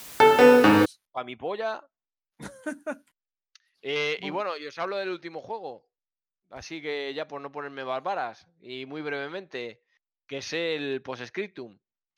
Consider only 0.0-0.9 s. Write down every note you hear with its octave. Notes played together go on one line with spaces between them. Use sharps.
A4
B3
G#2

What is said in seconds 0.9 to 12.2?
para mi polla. Eh, y bueno, y os hablo del último juego. Así que ya por no ponerme barbaras. Y muy brevemente, que es el Postscriptum.